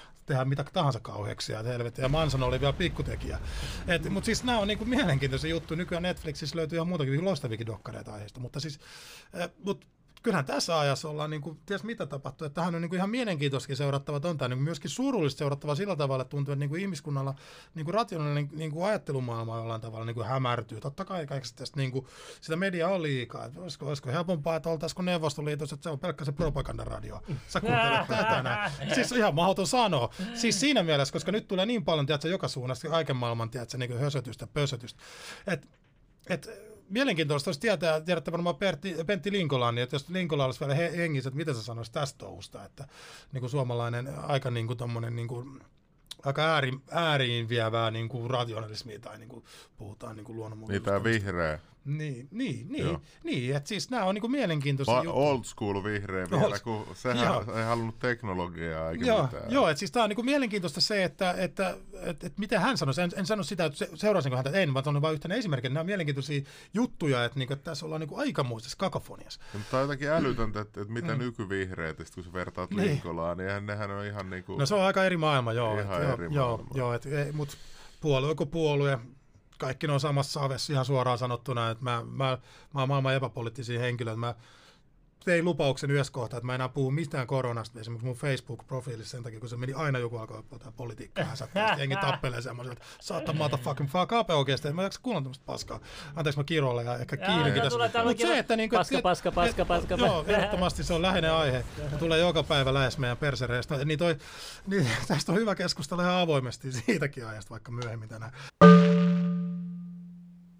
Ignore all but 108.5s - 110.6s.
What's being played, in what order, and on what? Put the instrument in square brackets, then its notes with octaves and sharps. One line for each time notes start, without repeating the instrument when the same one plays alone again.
[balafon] F3 A4